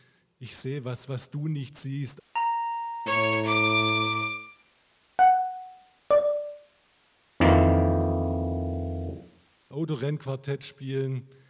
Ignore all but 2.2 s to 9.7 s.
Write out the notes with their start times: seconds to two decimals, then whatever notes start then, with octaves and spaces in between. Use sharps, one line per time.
2.36 A#5
3.06 A2 C#5
3.45 D6
5.19 F#5
6.11 D5
7.40 F2 D#3 E3 A#3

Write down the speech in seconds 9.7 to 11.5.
Autorennquartett spielen.